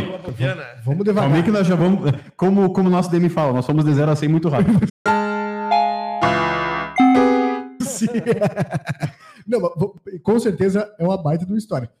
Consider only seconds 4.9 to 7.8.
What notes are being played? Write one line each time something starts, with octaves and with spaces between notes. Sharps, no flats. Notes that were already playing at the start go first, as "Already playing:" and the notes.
G#3 A5 F6
F5 G#5
C#2 E3 F4
C4 F#5 C7
B3 G4 G#4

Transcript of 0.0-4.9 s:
Vamos Calma devagar. aí que nós já vamos. Como, como o nosso DM fala, nós somos de 0 a 100 muito rápido.